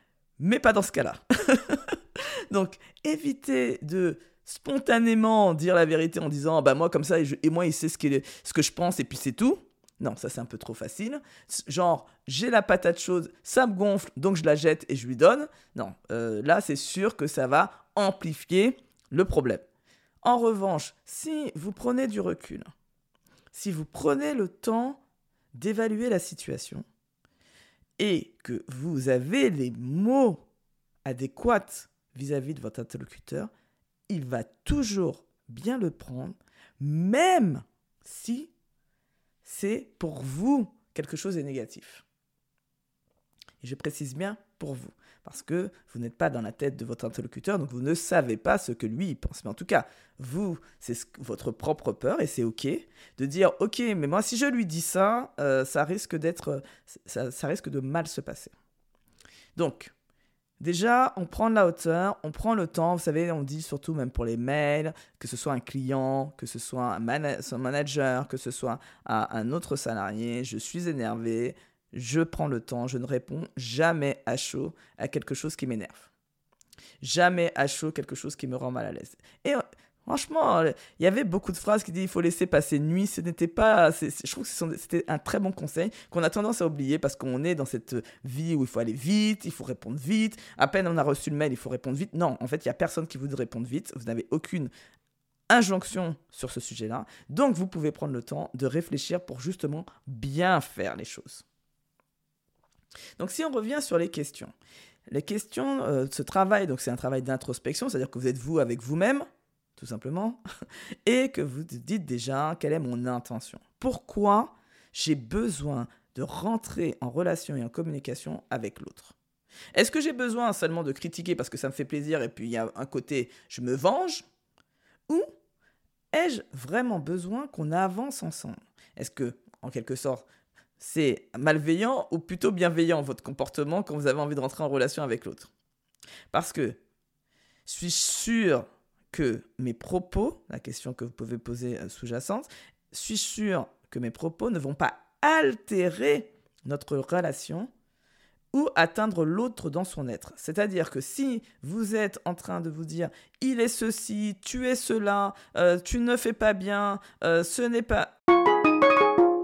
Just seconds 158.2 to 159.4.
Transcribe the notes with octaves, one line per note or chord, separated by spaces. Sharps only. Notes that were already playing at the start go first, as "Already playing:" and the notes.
F4 C#6
G#4 B5
D#4 D#6
C#5 C#6
D#6
G#4 C#6
F4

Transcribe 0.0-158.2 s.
mais pas dans ce cas-là. Donc, évitez de spontanément dire la vérité en disant bah moi comme ça et, moi il sait ce que je pense et puis c'est tout. Non, ça c'est un peu trop facile. Genre, j'ai la patate chaude, ça me gonfle, donc je la jette et je lui donne. Non, euh, là c'est sûr que ça va amplifier le problème. En revanche, si vous prenez du recul, si vous prenez le temps d'évaluer la situation et que vous avez les mots adéquats vis-à-vis de votre interlocuteur, il va toujours bien le prendre, même si c'est pour vous quelque chose de négatif. Et je précise bien pour vous, parce que vous n'êtes pas dans la tête de votre interlocuteur, donc vous ne savez pas ce que lui pense. Mais en tout cas, vous, c'est votre propre peur, et c'est OK de dire, OK, mais moi, si je lui dis ça, euh, ça risque d'être, ça, ça risque de mal se passer. Donc, Déjà, on prend de la hauteur, on prend le temps. Vous savez, on dit surtout même pour les mails, que ce soit un client, que ce soit un, manager, que ce soit un autre salarié, je suis énervé, je prends le temps, je ne réponds jamais à chaud à quelque chose qui m'énerve. Jamais à chaud quelque chose qui me rend mal à l'aise. Et Franchement, il y avait beaucoup de phrases qui disaient il faut laisser passer nuit. Ce n'était pas. je trouve que c'était un très bon conseil qu'on a tendance à oublier parce qu'on est dans cette vie où il faut aller vite, il faut répondre vite. À peine on a reçu le mail, il faut répondre vite. Non, en fait, il n'y a personne qui vous répondre vite. Vous n'avez aucune injonction sur ce sujet-là. Donc, vous pouvez prendre le temps de réfléchir pour justement bien faire les choses. Donc, si on revient sur les questions. Les questions, euh, ce travail, donc c'est un travail d'introspection, c'est-à-dire que vous êtes vous avec vous-même, tout simplement, et que vous dites déjà quelle est mon intention. Pourquoi j'ai besoin de rentrer en relation et en communication avec l'autre? Est-ce que j'ai besoin seulement de critiquer parce que ça me fait plaisir et puis il y a un côté je me venge? Ou ai-je vraiment besoin qu'on avance ensemble? Est-ce que, en quelque sorte, c'est malveillant ou plutôt bienveillant votre comportement quand vous avez envie de rentrer en relation avec l'autre? Parce que je suis sûr que mes propos, la question que vous pouvez poser euh, sous-jacente, suis sûr que mes propos ne vont pas altérer notre relation ou atteindre l'autre dans son être. C'est-à-dire que si vous êtes en train de vous dire il est ceci, tu es cela, euh, tu ne fais pas bien, euh, ce n'est pas...